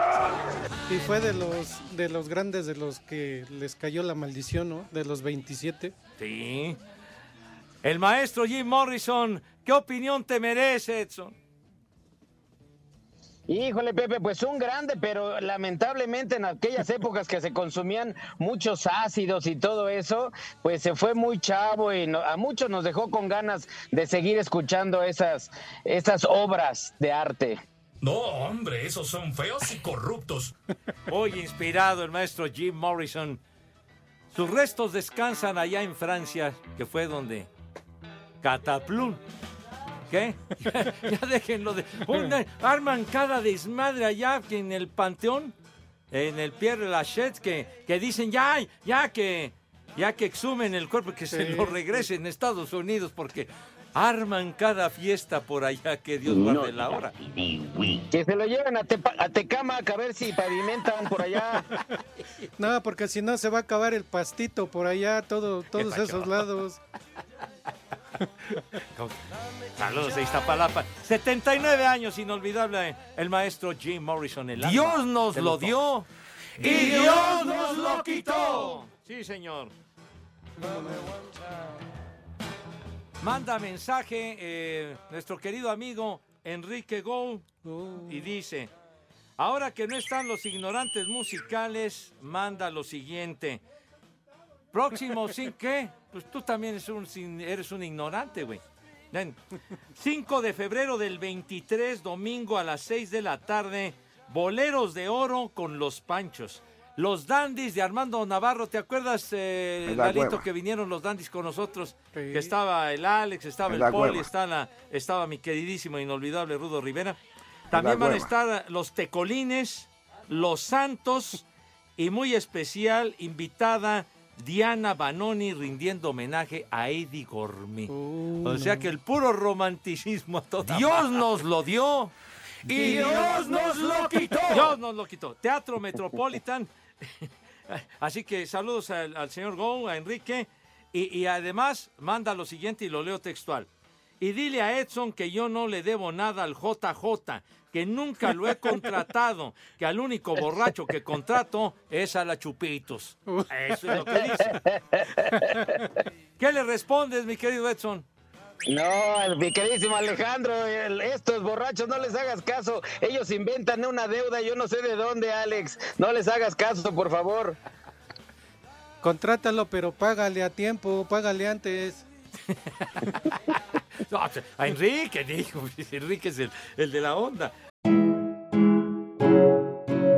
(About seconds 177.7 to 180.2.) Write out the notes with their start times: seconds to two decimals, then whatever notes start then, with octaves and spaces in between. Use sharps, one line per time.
177.85 E3 G#3 E4 E5
178.52 E3 G#3 E4
179.20 C#3 F#3 C#4 E4 G#4
179.88 C#3 F#3 C#4 E4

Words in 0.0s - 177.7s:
Y fue de los de los grandes de los que les cayó la maldición, ¿no? De los 27. Sí. El maestro Jim Morrison, ¿qué opinión te merece, Edson? Híjole, Pepe, pues un grande, pero lamentablemente en aquellas épocas que se consumían muchos ácidos y todo eso, pues se fue muy chavo y no- a muchos nos dejó con ganas de seguir escuchando esas, esas obras de arte. No, hombre, esos son feos y corruptos. Hoy inspirado el maestro Jim Morrison. Sus restos descansan allá en Francia, que fue donde Cataplum. ¿Qué? ya déjenlo de. Una, arman cada desmadre allá en el Panteón, en el Pierre Lachaise, que, que dicen ya, ya que, ya que exhumen el cuerpo, que se lo regresen a Estados Unidos, porque arman cada fiesta por allá, que Dios guarde la hora. Que se lo lleven a, Tepa- a Tecamac a ver si pavimentan por allá. No, porque si no se va a acabar el pastito por allá, todo, todos esos lados. Saludos a Iztapalapa. 79 años, inolvidable, el maestro Jim Morrison. El alma Dios nos lo dio y Dios nos lo quitó. Sí, señor. Manda mensaje eh, nuestro querido amigo Enrique Gou y dice, ahora que no están los ignorantes musicales, manda lo siguiente. Próximo, ¿sí qué? Pues tú también eres un, sin- eres un ignorante, güey. Ven. 5 de febrero del 23, domingo a las 6 de la tarde, Boleros de Oro con los Panchos. Los Dandis de Armando Navarro, ¿te acuerdas, eh, Lalito, que vinieron los Dandis con nosotros? Que estaba el Alex, estaba En el la Poli, estaba, mi queridísimo, inolvidable Rudo Rivera. También van a estar los Tecolines, los Santos y muy especial invitada Diana Banoni rindiendo homenaje a Eddie Gourmet. o sea que el puro romanticismo a toda Dios madre. nos lo dio y Dios nos lo quitó. Dios nos lo quitó. Teatro Metropolitan. Así que saludos al, al señor Go, a Enrique. Y, y además manda lo siguiente y lo leo textual. Y dile a Edson que yo no le debo nada al JJ, que nunca lo he contratado, que al único borracho que contrato es a la Chupitos. Eso es lo que dice. ¿Qué le respondes, mi querido Edson? No, mi queridísimo Alejandro, el- estos borrachos no les hagas caso. Ellos inventan una deuda, yo no sé de dónde, Alex. No les hagas caso, por favor. Contrátalo, pero págale a tiempo, págale antes. No, a Enrique, dijo, Enrique es el, el de la onda.